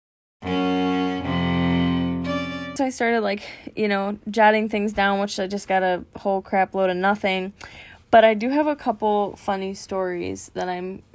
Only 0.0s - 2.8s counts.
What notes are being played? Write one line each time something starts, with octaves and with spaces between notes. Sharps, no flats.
F#2 C#4
F2 C3
C#4 D5